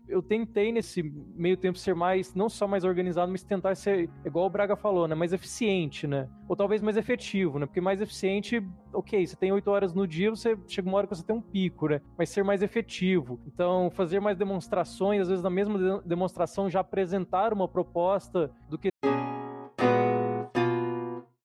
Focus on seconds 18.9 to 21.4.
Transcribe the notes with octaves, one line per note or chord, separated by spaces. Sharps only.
B2 A#3 C#4 G#4
A#2 G#3 B3 F#4 B4
B2 A#3 F4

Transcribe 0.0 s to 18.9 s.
Eu tentei nesse meio tempo ser mais, não só mais organizado, mas tentar ser igual o Braga falou, né, mais eficiente, né? Ou talvez mais efetivo, né? Porque mais eficiente eficiente ok, você tem oito horas no dia, você chega uma hora que você tem um pico, né? Mas ser mais efetivo. Então, fazer mais demonstrações, às vezes na mesma demonstração já apresentar uma proposta do que